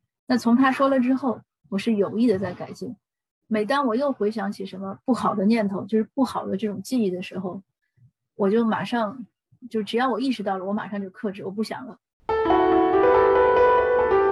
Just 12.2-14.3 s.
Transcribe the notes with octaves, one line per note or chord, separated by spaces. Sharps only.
A4
E4
F#4
E4
G4
B4
A4
B4
B4
B4
A4
G4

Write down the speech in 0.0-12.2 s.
那从他说了之后，我是有意的在改进。每当我又回想起什么不好的念头，就是不好的这种记忆的时候，我就马上就只要我意识到了，我马上就克制，我不想了。